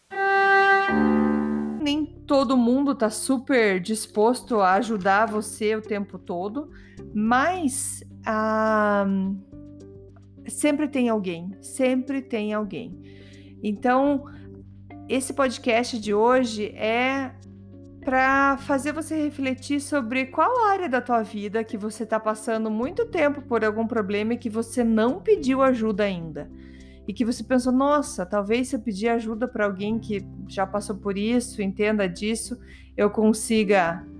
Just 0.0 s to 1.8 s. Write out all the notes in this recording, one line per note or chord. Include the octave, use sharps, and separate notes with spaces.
G4
D2